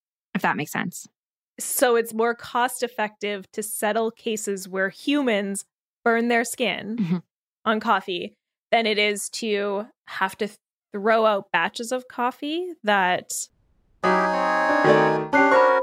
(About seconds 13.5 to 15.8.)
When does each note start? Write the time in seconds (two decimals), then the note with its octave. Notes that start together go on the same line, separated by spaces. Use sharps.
14.04 F#3 D#4 E4 G4 G#5 D#6
14.33 C4 C#5
14.69 D4
14.84 D#3 A3 F#4 D5
15.33 C#4 D4 G4 A5 F#6 C7
15.51 C#4 F#4 A#4 C5 B5 C#6